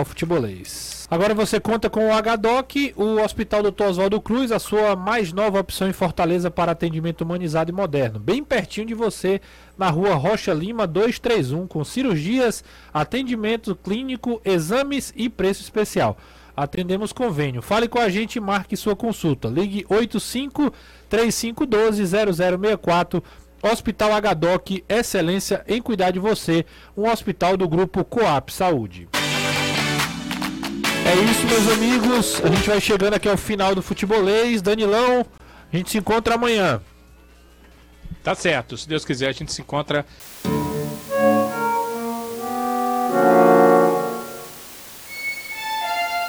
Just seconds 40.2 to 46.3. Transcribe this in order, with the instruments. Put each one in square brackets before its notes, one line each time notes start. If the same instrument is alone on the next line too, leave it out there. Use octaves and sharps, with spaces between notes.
[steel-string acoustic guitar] D2
[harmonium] A2 D3 C#5
A#4
A#3
G#2
B3 G4
D3 F3 A#3 C#4 F#4
[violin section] C#7
A5
F5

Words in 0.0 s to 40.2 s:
o futebolês. Agora você conta com o HDOC, o Hospital Dr. Oswaldo Cruz, a sua mais nova opção em Fortaleza para atendimento humanizado e moderno. Bem pertinho de você, na rua Rocha Lima 231, com cirurgias, atendimento clínico, exames e preço especial. Atendemos convênio. Fale com a gente e marque sua consulta. Ligue 85 3512 0064 Hospital HDOC, excelência em cuidar de você, um hospital do grupo Coap Saúde. É isso, meus amigos. A gente vai chegando aqui ao final do futebolês. Danilão, a gente se encontra amanhã. Tá certo. Se Deus quiser, a gente se encontra